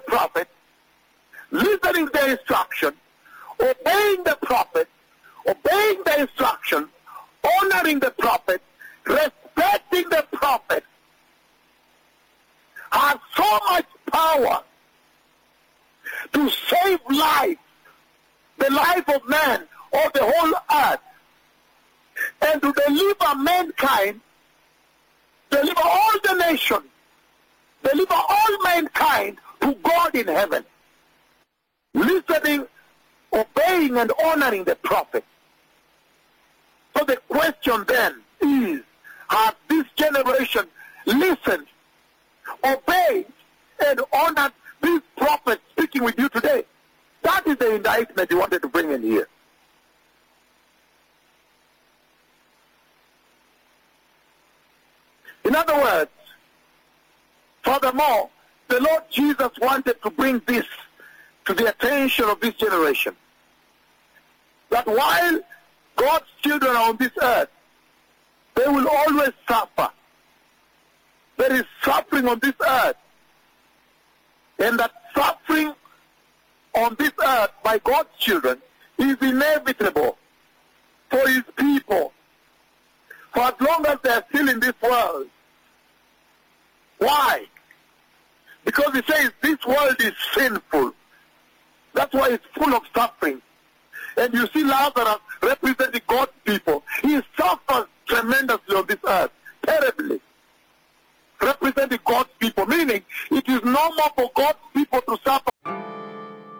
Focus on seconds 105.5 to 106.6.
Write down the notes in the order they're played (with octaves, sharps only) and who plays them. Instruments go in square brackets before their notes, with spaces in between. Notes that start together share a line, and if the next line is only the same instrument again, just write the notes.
[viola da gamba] D3 G#3 A4 [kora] E3 F3 G3 [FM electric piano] D6